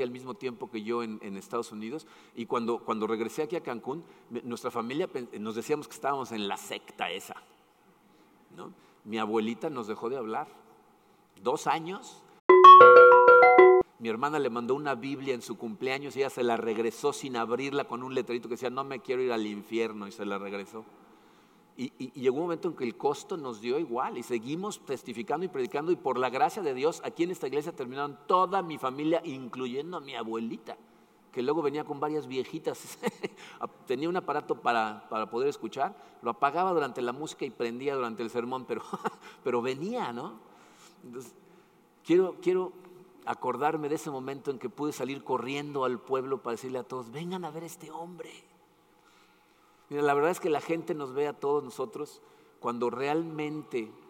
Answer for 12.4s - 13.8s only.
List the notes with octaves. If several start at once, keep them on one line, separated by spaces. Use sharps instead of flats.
F#4
C#6
B4
B4
B5
B4
F#5
F#4